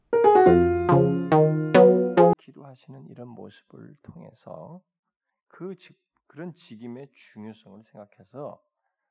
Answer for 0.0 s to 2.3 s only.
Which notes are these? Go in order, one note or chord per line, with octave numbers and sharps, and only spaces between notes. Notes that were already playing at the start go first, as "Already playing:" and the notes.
A#4
G#4
F#4
F2 F4
C#3 F3
D#3
F#3 B3
F3 G#4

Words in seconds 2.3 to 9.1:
기도하시는 이런 모습을 통해서 그 직, 그런 직임의 중요성을 생각해서